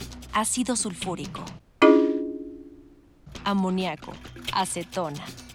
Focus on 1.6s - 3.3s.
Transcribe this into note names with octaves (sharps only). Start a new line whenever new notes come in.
C#4 D4 E4 F4 G#4 D#5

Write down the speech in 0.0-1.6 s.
ácido sulfúrico,